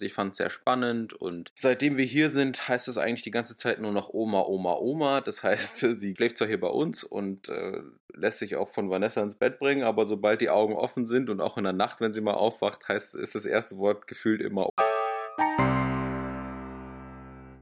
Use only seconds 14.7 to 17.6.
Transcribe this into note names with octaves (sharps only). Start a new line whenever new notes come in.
A4 C#5 E5 G5 D6 D#6
D#4 G5 A5 A#5 C#7
C2 C3 D5 C6 C7